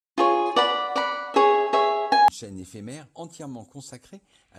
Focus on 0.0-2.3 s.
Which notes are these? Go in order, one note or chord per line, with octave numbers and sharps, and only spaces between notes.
F4 G#4 C#5
D5 F#5 B5
D5 F#5 B5
G#4 C#5 E5
G#4 C#5 E5
G#5